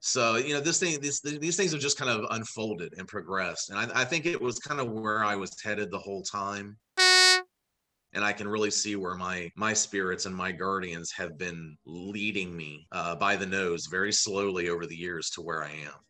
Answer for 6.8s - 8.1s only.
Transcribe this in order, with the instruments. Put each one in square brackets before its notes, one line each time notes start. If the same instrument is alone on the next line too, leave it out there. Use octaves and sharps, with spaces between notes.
[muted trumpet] F#4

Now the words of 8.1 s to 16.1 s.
And I can really see where my my spirits and my guardians have been leading me uh, by the nose very slowly over the years to where I am.